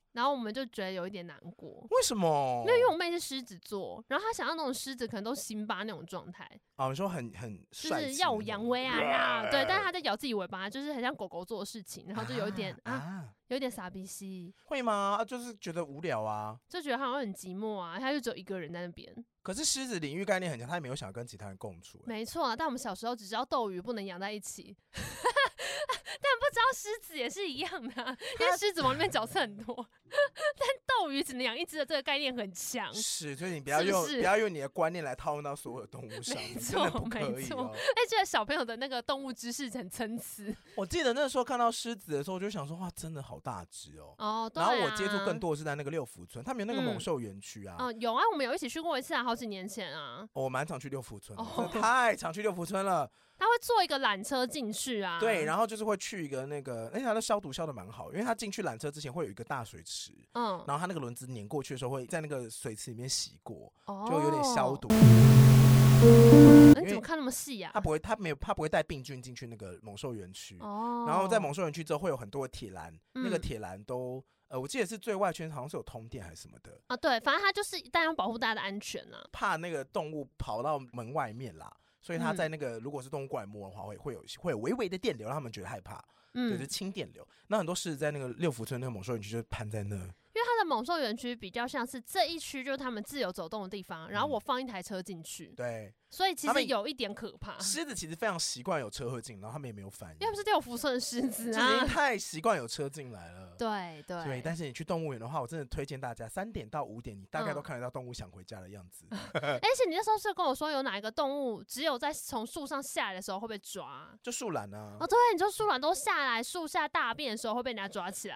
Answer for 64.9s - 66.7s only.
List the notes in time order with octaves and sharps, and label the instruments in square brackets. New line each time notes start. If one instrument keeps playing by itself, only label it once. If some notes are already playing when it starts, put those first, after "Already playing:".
Already playing: [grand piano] A3
[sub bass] A#2
C3
[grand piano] A#3
D4
D4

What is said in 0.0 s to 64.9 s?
然后我们就觉得有一点难过。为什么？没有，因为我妹是狮子座，然后她想要那种狮子可能都辛巴那种状态。哦，你说很很就是耀武扬威啊，对，但是她在咬自己尾巴，就是很像狗狗做的事情，然后就有一点啊。啊有点傻逼兮，会吗？就是觉得无聊啊，就觉得好像很寂寞啊，他就只有一个人在那边。可是狮子领域概念很强，他也没有想跟其他人共处。没错啊，但我们小时候只知道斗鱼不能养在一起。但不知道狮子也是一样的，啊，因为狮子王里面角色很多，但斗鱼只能养一只的这个概念很强。是，所以你不要用不要用你的观念来套用到所有动物上，没错，不可以哦。哎，这个小朋友的那个动物知识很参差。我记得那时候看到狮子的时候，我就想说哇，真的好大只哦。哦，对啊，然后我接触更多的是在那个六福村，他们有那个猛兽园区啊。嗯，有啊，我们有一起去过一次啊，好几年前啊。我蛮常去六福村，哦，太常去六福村了。他会坐一个缆车进去啊，对，然后就是会去一个那个，哎，他的消毒消的蛮好，因为他进去缆车之前会有一个大水池，嗯，然后他那个轮子碾过去的时候会在那个水池里面洗过，哦，就有点消毒。